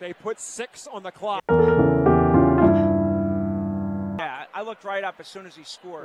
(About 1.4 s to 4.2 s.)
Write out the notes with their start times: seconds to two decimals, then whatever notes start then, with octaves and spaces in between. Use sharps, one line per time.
1.49 E2 A#4
1.59 A4
1.68 A#4
1.77 C#3 E3
2.06 E2 G4
2.34 C#3 E3 F4
2.58 F4
2.62 G2 E4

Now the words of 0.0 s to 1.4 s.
They put six on the clock.